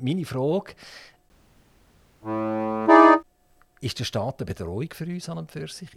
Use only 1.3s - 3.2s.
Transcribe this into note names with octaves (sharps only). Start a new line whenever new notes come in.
A2
D#4 E4 G#4 D5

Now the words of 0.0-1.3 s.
Meine Frage,